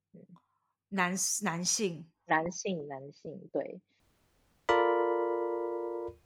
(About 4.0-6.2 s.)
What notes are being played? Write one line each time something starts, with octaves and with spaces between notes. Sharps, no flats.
F4 A4 A#4 D5 B5